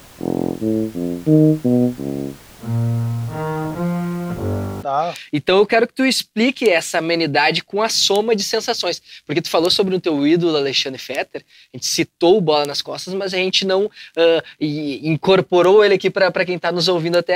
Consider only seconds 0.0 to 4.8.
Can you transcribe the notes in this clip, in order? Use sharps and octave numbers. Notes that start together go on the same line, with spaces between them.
F1
A2
F2
D#3
B2
C#2
A#2
D#3
F3
G1